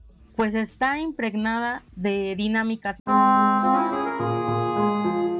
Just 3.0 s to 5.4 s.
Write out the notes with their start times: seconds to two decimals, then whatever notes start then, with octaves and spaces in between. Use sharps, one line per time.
3.07 G#3 C4
3.35 G#3
3.63 C4 F4
3.73 C#4
3.77 E4
3.91 C#4 G#4
4.05 A#4
4.19 A#2 G#4
4.48 A#2
4.76 G#3
5.04 F3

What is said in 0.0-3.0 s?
pues está impregnada de dinámicas